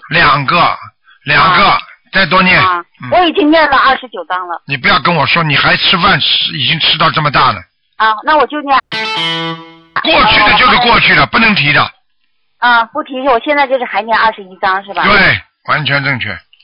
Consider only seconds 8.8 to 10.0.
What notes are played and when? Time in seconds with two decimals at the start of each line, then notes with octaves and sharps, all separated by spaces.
8.93 A3
9.05 A4
9.17 E3